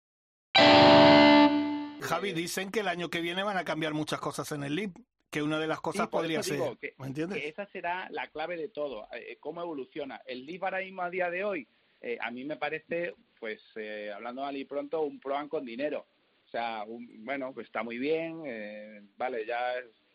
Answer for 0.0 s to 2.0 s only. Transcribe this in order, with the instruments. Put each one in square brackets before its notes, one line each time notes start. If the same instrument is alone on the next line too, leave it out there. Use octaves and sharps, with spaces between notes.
[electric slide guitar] D4 E5 G5